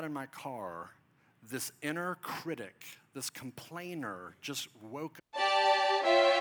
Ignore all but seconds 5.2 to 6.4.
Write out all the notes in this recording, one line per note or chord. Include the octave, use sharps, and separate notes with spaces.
G4 D5 A5
F4 C#5 E5 G5